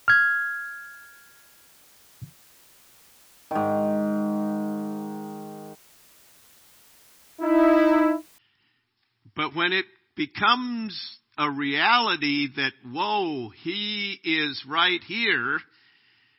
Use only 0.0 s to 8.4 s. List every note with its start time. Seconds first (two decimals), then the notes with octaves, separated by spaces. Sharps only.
0.08 F6 G#6
3.51 G#2 D#3
7.42 D#4 E4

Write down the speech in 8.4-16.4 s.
But when it becomes a reality that, whoa, He is right here,